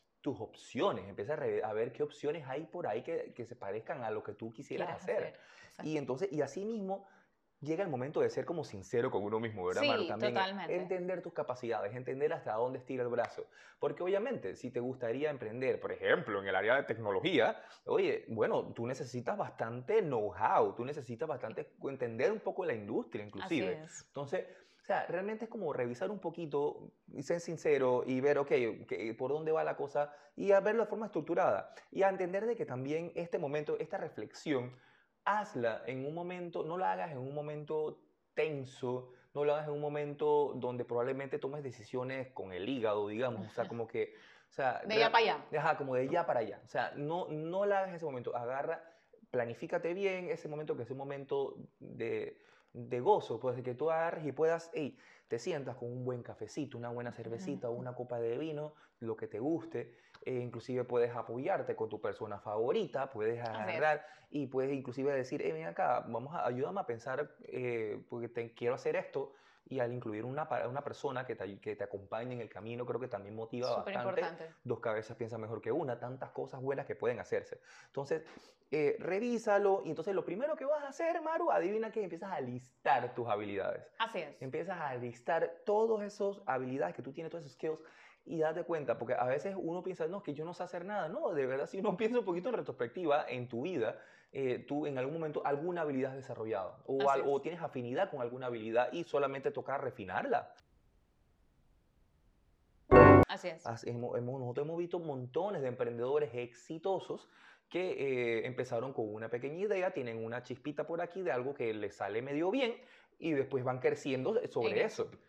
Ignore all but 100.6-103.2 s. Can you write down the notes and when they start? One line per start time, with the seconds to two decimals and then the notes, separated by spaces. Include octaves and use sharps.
102.92 G1 C3 D4 F#4 G4 B4